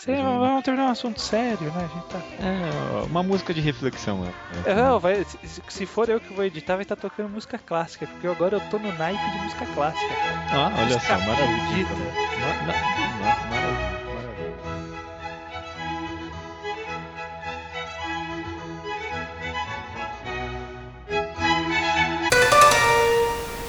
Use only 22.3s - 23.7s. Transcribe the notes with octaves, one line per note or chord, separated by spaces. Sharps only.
B4
A5
D5
A5
A#4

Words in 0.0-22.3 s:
Sim, vamos terminar um assunto sério, né? A gente tá. É, uma música de reflexão, né? Não, vai, se, se for eu que vou editar, vai estar tocando música clássica, porque agora eu tô no naipe de música clássica. cara. Ah, olha Música só, maravilha. Maravilha,